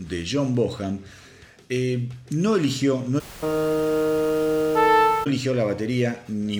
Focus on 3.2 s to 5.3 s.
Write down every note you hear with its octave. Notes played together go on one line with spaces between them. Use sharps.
D#3
A4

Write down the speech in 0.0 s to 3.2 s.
de John Boham, eh, no, eligió, no